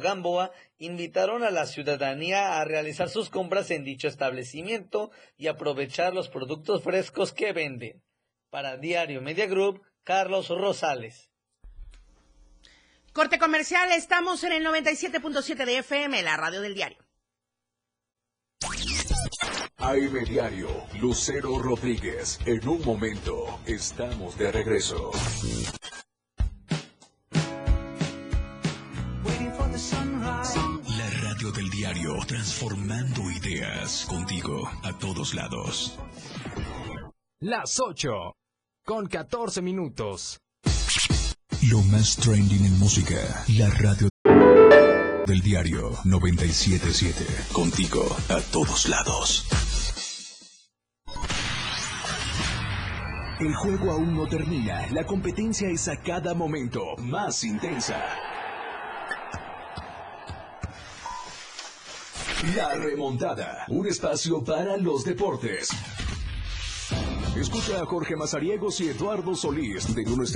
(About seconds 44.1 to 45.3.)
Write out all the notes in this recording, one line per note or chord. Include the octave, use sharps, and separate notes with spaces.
E2 D3 G3 G4
B4
A4
D5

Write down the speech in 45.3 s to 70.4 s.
del diario 977, contigo a todos lados. El juego aún no termina, la competencia es a cada momento más intensa. La remontada. Un espacio para los deportes. Escucha a Jorge Mazariegos y Eduardo Solís de lunes